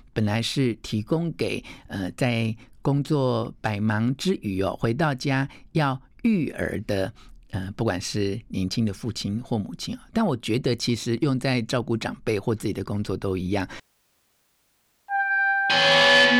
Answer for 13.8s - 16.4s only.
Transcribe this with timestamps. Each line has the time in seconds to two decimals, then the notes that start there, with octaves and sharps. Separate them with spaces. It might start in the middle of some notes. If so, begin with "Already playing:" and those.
15.11 G5
15.70 B3 C#5 G#5